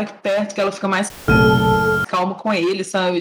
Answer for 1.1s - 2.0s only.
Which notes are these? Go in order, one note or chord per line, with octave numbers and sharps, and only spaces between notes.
F#1 B1 A2 C3 A4 F6 D#7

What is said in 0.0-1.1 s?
aqui perto, que ela fica mais